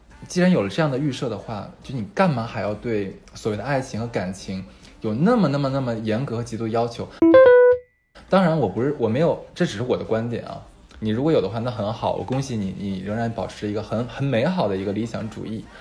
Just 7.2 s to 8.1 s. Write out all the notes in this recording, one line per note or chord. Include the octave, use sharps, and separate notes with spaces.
E4
C5
B4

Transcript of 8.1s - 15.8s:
当然，我不是我没有，这只是我的观点啊。你如果有的话，那很好，我恭喜你，你仍然保持一个很很美好的一个理想主义。